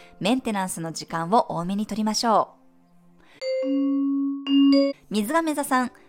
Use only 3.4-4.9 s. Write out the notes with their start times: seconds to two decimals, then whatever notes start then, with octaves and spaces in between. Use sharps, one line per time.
3.42 C5
3.63 C#4
4.47 C#4
4.72 C#5